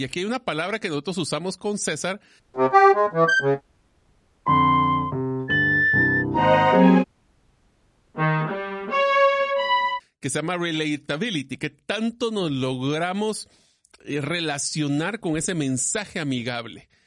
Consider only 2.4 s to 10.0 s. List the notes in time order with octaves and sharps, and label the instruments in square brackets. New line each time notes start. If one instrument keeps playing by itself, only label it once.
[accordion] C3
G4
G#3
E3
G6
C#3
[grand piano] F2 D3 B5 [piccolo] C6
[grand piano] C3
[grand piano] D2 G2 F#7 [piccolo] A6
[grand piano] C2 G2 E3
[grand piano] G#1 A#3 A5 [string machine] C5 D#5 F#5 [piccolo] A#5
[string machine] F#3 C4 G#5 [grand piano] A#3 G4 G#4
[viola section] D#3
G3
C#5
B5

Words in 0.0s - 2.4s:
Y aquí hay una palabra que nosotros usamos con César,